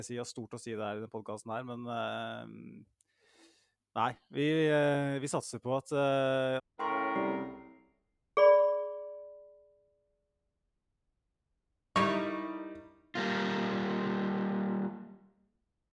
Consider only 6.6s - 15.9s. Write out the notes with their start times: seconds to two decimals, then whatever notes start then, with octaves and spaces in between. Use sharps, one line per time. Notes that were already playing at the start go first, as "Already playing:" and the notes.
6.79 A2 C#3 A#4 G5 C6 C#6
7.16 C2 G3 C7
8.37 G#4 D5 B5
11.96 G3 D#4 E4 A#4 C#6
13.15 G3 A#3 F4